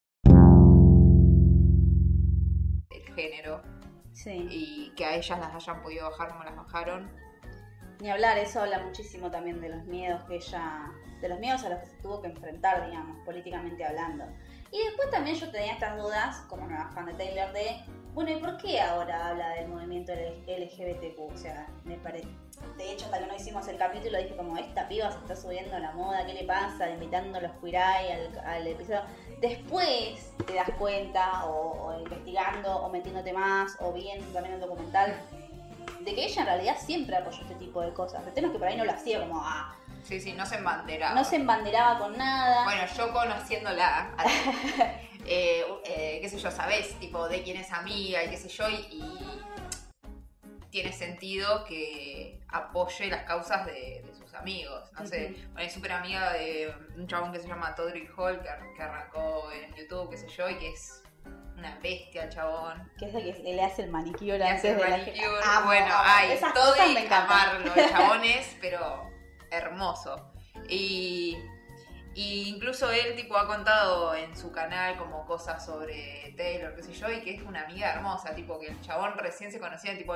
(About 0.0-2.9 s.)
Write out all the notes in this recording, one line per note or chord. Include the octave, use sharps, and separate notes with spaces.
C2 F2